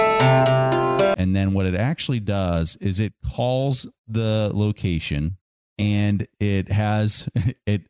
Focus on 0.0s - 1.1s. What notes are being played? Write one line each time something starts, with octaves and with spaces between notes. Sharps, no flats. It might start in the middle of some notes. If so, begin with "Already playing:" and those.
Already playing: A3 E5
C3
C3
F4
G3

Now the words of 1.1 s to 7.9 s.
And then what it actually does is it calls the location and it has it